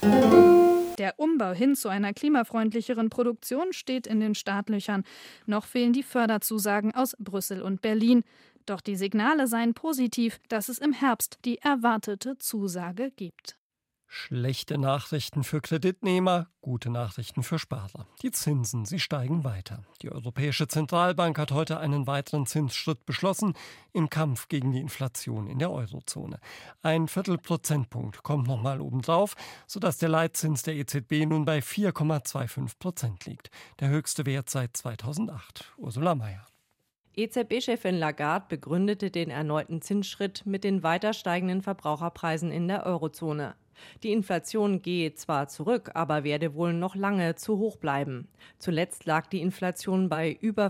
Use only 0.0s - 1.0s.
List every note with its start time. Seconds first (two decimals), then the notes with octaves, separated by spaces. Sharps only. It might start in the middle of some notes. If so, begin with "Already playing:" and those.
0.03 G#3
0.12 C4
0.22 A3
0.31 F4